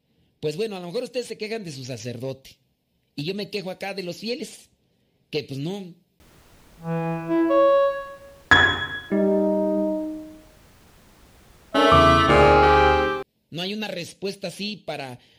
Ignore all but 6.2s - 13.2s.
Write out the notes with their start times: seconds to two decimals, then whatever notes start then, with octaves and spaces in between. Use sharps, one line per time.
6.80 E3
7.28 E4
7.50 C#5
8.51 G#6
9.12 G3 D#4
11.75 A3 C#4 D4 A#4 E5
11.92 E2 C#3 E4 D6
12.28 D2 A#2 C4 D#4 G#4 F6
12.62 G4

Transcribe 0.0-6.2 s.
Pues bueno, a lo mejor ustedes se quejan de su sacerdote y yo me quejo acá de los fieles, que pues no,